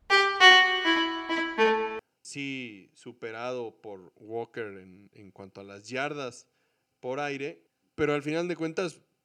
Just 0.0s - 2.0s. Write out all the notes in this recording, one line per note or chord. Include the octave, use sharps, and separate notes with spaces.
G4
F#4
E4
E4
A3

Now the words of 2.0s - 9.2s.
sí superado por Walker en, en cuanto a las yardas por aire, pero al final de cuentas